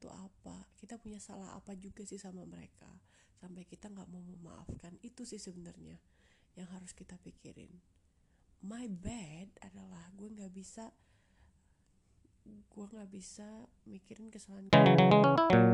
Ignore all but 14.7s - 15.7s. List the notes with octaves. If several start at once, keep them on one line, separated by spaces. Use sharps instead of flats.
C#3 E3 G#3
F#3
F#3
G#3
C#4
E4
A#2 F#3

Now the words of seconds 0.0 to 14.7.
tuh apa? Kita punya salah apa juga sih sama mereka? Sampai kita nggak mau memaafkan? Itu sih sebenarnya yang harus kita pikirin my bad adalah gue nggak bisa gue nggak bisa mikirin kesalahan